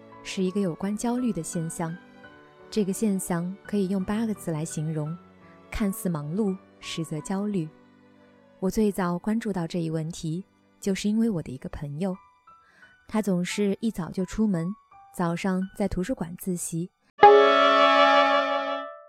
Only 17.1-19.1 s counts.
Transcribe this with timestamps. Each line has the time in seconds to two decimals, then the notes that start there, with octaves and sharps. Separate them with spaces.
17.23 C#4 G#4 D5 E5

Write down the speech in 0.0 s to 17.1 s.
是一个有关焦虑的现象。这个现象可以用八个字来形容：看似忙碌，实则焦虑。我最早关注到这一问题，就是因为我的一个朋友，他总是一早就出门，早上在图书馆自习，